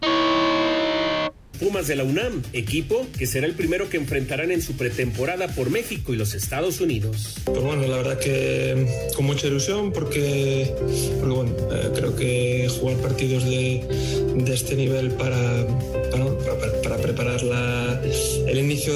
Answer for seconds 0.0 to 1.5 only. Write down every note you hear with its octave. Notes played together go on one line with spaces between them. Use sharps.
D#4 E4 C#5